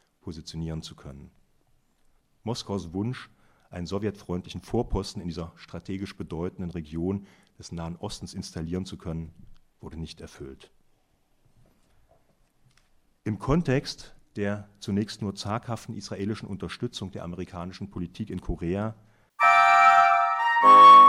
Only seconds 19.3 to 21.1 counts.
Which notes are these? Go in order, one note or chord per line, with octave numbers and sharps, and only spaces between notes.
F5 G5 A5 A#5 D6 E6
A#5
G#2 G#3 C4 C#6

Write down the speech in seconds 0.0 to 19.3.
positionieren zu können. Moskaus Wunsch, einen sowjetfreundlichen Vorposten in dieser strategisch bedeutenden Region des Nahen Ostens installieren zu können, wurde nicht erfüllt. Im Kontext der zunächst nur zaghaften israelischen Unterstützung der amerikanischen Politik in Korea